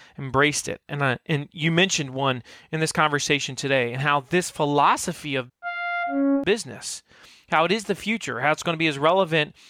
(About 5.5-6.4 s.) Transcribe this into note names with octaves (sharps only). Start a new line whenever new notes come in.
F5
C#4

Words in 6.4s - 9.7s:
business, how it is the future, how it's going to be as relevant